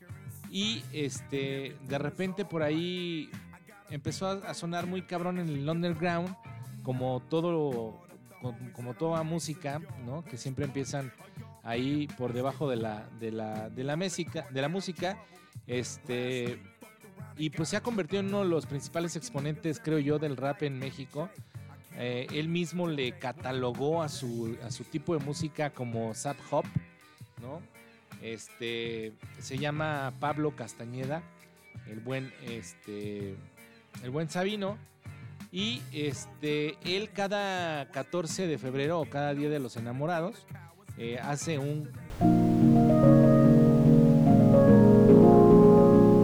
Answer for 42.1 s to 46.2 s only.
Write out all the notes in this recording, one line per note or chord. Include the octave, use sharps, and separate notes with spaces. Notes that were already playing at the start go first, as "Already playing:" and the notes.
A#2 F3 A#3 D#4 F5
C#3 A#3 D#4 D#5
F5
D#5
C#3 A#3 D#4 C#5
D#5
D#3 A#3 C#4
D#3 A#3 C#4
A#2 G#3 C#4 F5
D#5
C#5
A#2 G#3 C#4 A#4
F3 A#3 C#4 G#4
F4
G#4
F3 A#3 C#4 G#4
G#4
C#5
A#2 G#3 C#4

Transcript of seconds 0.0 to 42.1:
y este de repente por ahí empezó a, sonar muy cabrón en el underground, como todo como, como toda música, ¿no? Que siempre empiezan ahí por debajo de la de la de la música, de la música, este y pues se ha convertido en uno de los principales exponentes, creo yo, del rap en México. Eh, él mismo le catalogó a su, a su tipo de música como Zap Hop, ¿no? Este se llama Pablo Castañeda, el buen, este, el buen Sabino. Y este, él cada 14 de febrero o cada día de los enamorados eh, hace un,